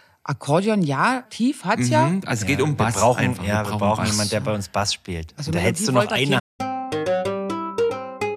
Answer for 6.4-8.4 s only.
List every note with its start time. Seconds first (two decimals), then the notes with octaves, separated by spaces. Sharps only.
6.60 C4
6.92 D#3
7.06 F#3
7.25 G3
7.50 E4
7.78 A#4
7.91 C4
8.21 G#4